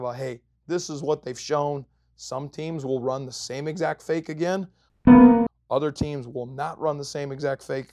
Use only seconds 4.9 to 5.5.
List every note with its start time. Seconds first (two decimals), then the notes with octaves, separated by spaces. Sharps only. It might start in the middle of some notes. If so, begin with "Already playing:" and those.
5.07 A#3 B3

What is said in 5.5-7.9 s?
Other teams will not run the same exact fake